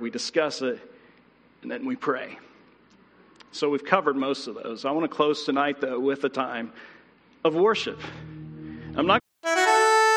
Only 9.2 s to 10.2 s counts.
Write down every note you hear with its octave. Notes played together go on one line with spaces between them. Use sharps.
E4
F#4
A4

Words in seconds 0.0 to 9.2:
we discuss it, and then we pray. So we've covered most of those. I want to close tonight, though, with a time of worship. I'm not